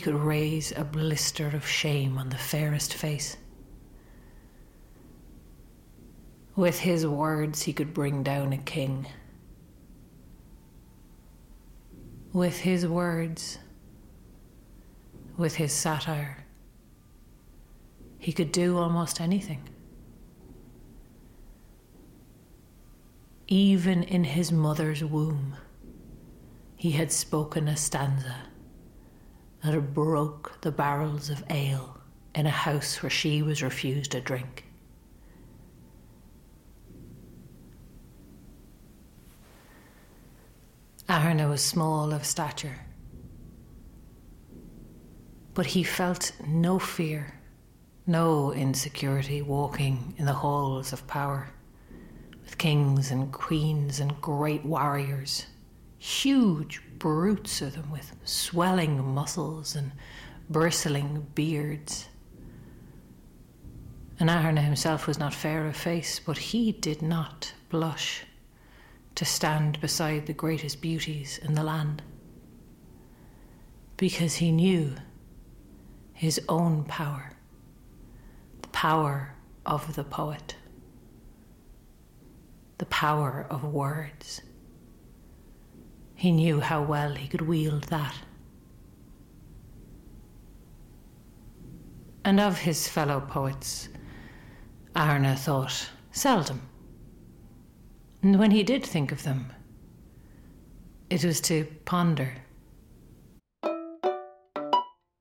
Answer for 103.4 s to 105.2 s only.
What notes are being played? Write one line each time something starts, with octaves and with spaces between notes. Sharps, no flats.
E4 D#5
F#4 D5
D3
B5